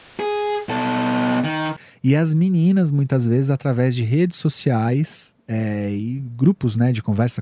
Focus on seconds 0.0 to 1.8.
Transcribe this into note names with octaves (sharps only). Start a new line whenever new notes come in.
G#4
B2 A4
D#3